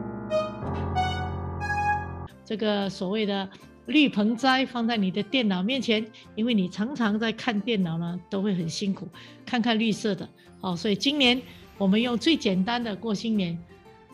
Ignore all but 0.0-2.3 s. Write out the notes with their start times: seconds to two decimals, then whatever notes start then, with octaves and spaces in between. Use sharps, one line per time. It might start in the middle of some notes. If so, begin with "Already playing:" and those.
Already playing: C2 A#2 G#3
0.30 D#5
0.62 F1 F2 C#3
0.95 F#5
1.60 G#5